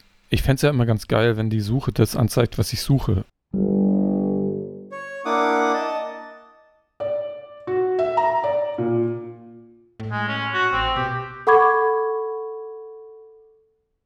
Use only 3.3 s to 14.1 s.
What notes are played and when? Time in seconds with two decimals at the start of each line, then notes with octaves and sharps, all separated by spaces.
3.54 G1 G3
4.92 C#5
5.25 A#3 D4 E4 F#5 D6 D#6
5.74 D#5 A5
7.00 D5
7.67 F#4
7.99 E5
8.17 A#5
8.44 D5
8.78 A#2
10.00 A2
10.12 G#3
10.28 C#4
10.54 F#4
10.73 A1 C4
10.96 B2 G4
11.47 A4 F#5 B5 C#6 D6 G#6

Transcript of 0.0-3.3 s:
ich fände es ja immer ganz geil, wenn die Suche das anzeigt, was ich suche.